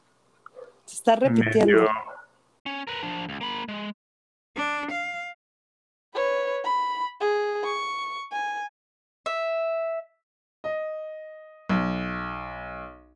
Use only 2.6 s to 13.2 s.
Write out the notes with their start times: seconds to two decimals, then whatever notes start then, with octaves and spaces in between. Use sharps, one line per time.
2.66 C#4
2.87 A#4 B4
3.03 F3 D4
3.29 C#2
3.41 A#3 B5
3.68 G#3
4.56 D4
4.92 F5
6.15 B4 C#5
6.64 B5
7.21 G#4
7.64 C#6
8.32 G#5
9.26 E5
10.64 D#5
11.69 B1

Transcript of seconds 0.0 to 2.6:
está repitiendo. medio,